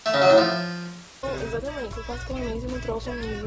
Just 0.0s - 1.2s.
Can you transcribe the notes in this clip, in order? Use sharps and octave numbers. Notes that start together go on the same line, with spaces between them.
A3
C#3
F#3
A2
F3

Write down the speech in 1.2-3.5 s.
né? Exatamente, eu particularmente não troco um livro.